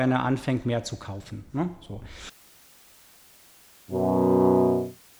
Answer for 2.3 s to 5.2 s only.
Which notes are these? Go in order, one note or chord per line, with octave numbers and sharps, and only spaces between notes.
F#2 B2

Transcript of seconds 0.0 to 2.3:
wenn er anfängt, mehr zu kaufen. Ne? So.